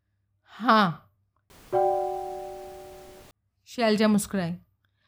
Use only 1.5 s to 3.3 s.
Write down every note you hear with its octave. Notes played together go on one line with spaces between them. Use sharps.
F#4 D5 F#5 G5